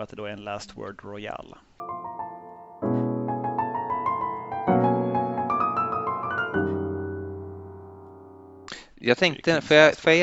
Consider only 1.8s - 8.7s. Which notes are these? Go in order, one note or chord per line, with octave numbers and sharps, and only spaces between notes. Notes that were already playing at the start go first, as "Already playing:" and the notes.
Already playing: F3 D6
C6
A#5
A5
B2 G#3 C#4 E4
G#5
G#5
A5
A#5
B5
C6
B5
G5
B2 F#3 A#3 C#4 F#5
G#5
G#5
G#5
D6
D#6
E6
D#6
C6
D6
F#6
F6
F#2 D#3 G3 F#6